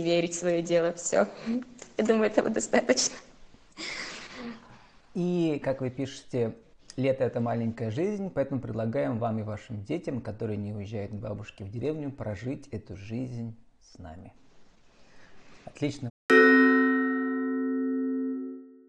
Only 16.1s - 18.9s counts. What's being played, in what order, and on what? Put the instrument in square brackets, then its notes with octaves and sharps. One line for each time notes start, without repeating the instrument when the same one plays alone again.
[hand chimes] C4 F#4 A4 E6 F#6 A#6